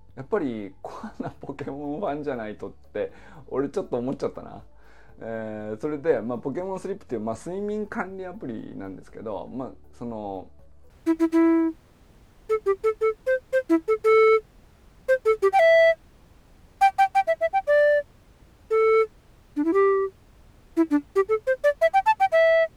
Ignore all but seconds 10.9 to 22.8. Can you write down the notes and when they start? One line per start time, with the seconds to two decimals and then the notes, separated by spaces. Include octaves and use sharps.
11.06 E4
11.20 E4
11.32 E4
12.49 A4
12.66 G4
12.84 A4
13.01 A4
13.27 C5
13.53 C5
13.69 E4
13.88 A4
14.04 A4
15.08 C5
15.25 A4
15.42 G4
15.53 G5
15.59 E5
16.81 G5
16.98 G5
17.15 G5
17.27 E5
17.41 E5
17.53 G5
17.67 D5
18.71 A4
19.56 D4
19.65 E4
19.73 G4
20.77 E4
20.91 D4
21.16 G4
21.29 A4
21.47 C5
21.64 D5
21.82 E5
21.94 G5
22.06 A5
22.20 G5
22.32 E5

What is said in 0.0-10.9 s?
やっぱりコアなポケモンファンじゃないとって俺ちょっと思っちゃったな。えー、それで、まあ、ポケモンスリップっていう、まあ、睡眠管理アプリなんですけど、まあ、その